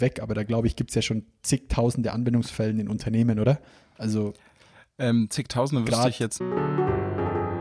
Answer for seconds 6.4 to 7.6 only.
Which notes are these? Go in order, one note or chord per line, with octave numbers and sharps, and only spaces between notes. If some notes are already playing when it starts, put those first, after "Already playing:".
Already playing: B2 F#3
G#4
D3 A4
F#4
G1 G4
F2 G#4
A4
G#4